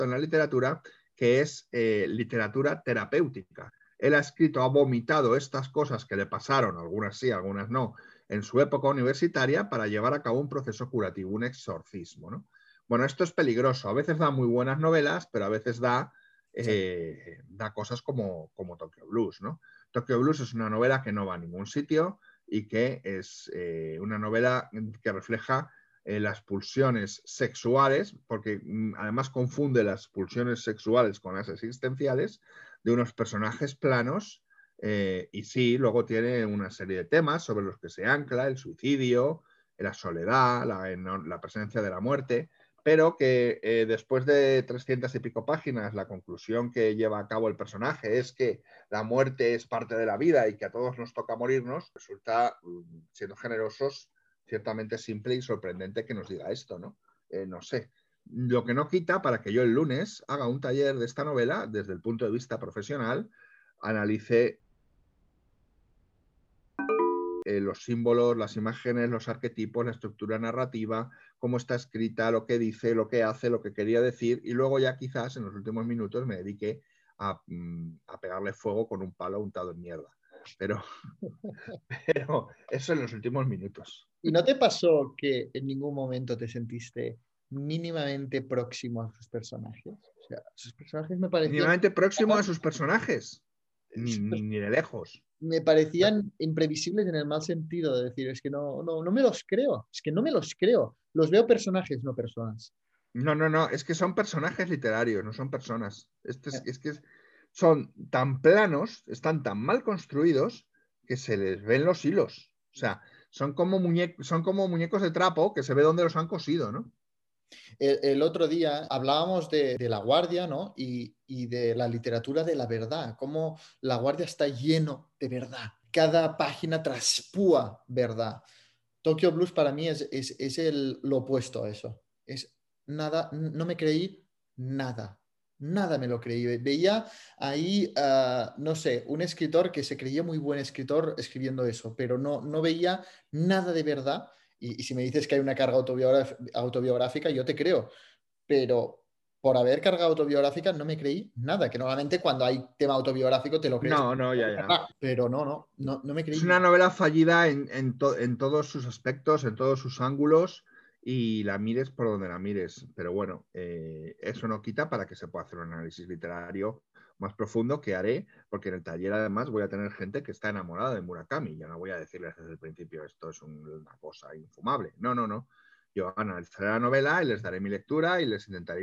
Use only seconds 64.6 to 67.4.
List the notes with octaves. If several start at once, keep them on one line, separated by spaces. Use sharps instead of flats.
C#4
A4
F4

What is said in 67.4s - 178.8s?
eh, los símbolos, las imágenes, los arquetipos, la estructura narrativa, cómo está escrita, lo que dice, lo que hace, lo que quería decir, y luego ya quizás en los últimos minutos me dedique a, mm, pegarle fuego con un palo untado en mierda. Pero, pero eso en los últimos minutos. ¿Y no te pasó que en ningún momento te sentiste mínimamente próximo a sus personajes? O sea, sus personajes me parecían... Mínimamente próximo a sus personajes. Ni, de lejos. Me parecían imprevisibles en el mal sentido de decir, es que no, no, no me los creo, es que no me los creo. Los veo personajes, no personas. No, no, no, es que son personajes literarios, no son personas. Este es, es que son tan planos, están tan mal construidos que se les ven los hilos. O sea, son como, son como muñecos de trapo que se ve dónde los han cosido, ¿no? El, otro día hablábamos de, La Guardia ¿no? Y, de la literatura de la verdad, cómo La Guardia está lleno de verdad. Cada página traspúa verdad. Tokyo Blues para mí es, el, lo opuesto a eso. Es nada, no me creí nada. Nada me lo creí. Veía ahí, ah, no sé, un escritor que se creía muy buen escritor escribiendo eso, pero no, no veía nada de verdad y, si me dices que hay una carga autobiográfica, yo te creo. Pero por haber carga autobiográfica no me creí nada, que normalmente cuando hay tema autobiográfico te lo crees. No, no, ya, ya. Pero no, no, no, no me creí. Es una novela fallida en, en, todos sus aspectos, en todos sus ángulos y la mires por donde la mires. Pero bueno, eh, eso no quita para que se pueda hacer un análisis literario más profundo que haré, porque en el taller además voy a tener gente que está enamorada de Murakami. Ya no voy a decirles desde el principio esto es una cosa infumable. No, no, no. Yo analizaré la novela y les daré mi lectura y les intentaré